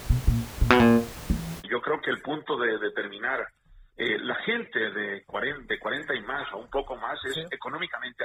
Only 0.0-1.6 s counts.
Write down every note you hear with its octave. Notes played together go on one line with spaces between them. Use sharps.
B2
A#2
A#2
B2
A#2
E3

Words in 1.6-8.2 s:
Yo creo que el punto de determinar eh, la gente de 40, de 40 y más o un poco más es económicamente